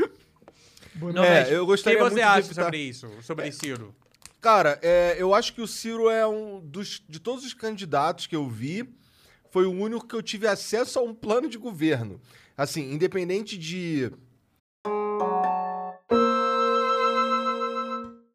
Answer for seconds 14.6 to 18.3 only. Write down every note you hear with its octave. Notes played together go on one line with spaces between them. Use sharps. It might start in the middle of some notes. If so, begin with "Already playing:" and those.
G#3
F#3
A5
A#3 C5 E6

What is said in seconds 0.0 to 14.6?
Não, É, eu gostaria O que você muito de acha sobre isso, sobre Ciro? Cara, é, eu acho que o Ciro é um dos. De todos os candidatos que eu vi, foi o único que eu tive acesso a um plano de governo. Assim, independente de